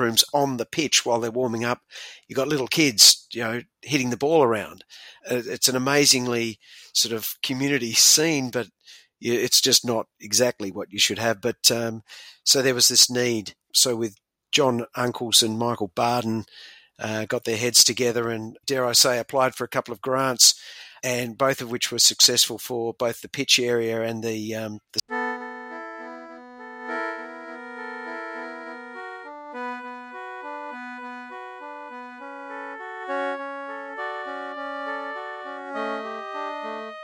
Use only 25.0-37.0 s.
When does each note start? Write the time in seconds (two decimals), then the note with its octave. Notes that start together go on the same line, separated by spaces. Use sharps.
25.10 B3 A4
25.40 A4
25.70 E4
25.99 B3
26.28 B3
26.59 A4
26.88 E4 A#4
27.18 B3
27.47 B3
27.77 A4
28.06 E4
28.35 B3
28.66 B3
28.95 F#4
29.24 D4
29.53 B3 B4
29.83 B3
30.13 F#4
30.43 D4
30.72 B3
31.01 B3
31.31 F#4
31.60 D4
31.91 B3
32.20 C#4
32.49 A4
32.79 F#4
33.08 C#4 C#5
33.39 C#4
33.68 A4
33.97 F#4 D5
34.26 C#4
34.56 C#4
34.86 A4
35.15 F#4
35.45 C#4
35.74 A3 D#5
36.04 G4
36.34 D4
36.63 A3